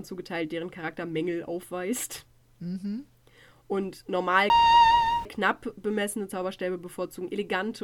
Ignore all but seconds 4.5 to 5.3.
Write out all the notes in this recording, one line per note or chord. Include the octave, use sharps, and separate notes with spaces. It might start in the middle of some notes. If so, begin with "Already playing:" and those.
Already playing: A#5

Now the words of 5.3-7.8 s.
knapp bemessene Zauberstäbe bevorzugen elegante